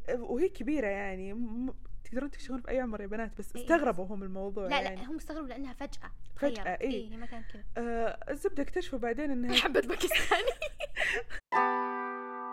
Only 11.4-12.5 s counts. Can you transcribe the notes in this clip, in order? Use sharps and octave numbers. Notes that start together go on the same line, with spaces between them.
B3 G4 A5 B5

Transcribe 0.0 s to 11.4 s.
وهي كبيرة يعني م- تقدرون تكشفون في أي عمر يا بنات بس إيه. استغربوا هم الموضوع لا يعني. لا هم استغربوا لأنها فجأة. فجأة، تغيرت. إيه. اي هي ما كانت كذا آه الزبدة اكتشفوا بعدين إنها تحب باكستاني.